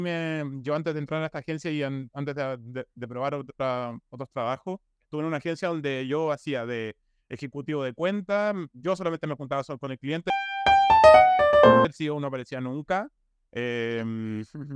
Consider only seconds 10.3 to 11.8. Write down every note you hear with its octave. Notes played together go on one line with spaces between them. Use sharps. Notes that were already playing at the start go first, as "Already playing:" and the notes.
Already playing: G5
G5
A5
D#5
F#5
D5
D5
A#2 A3 C4 C5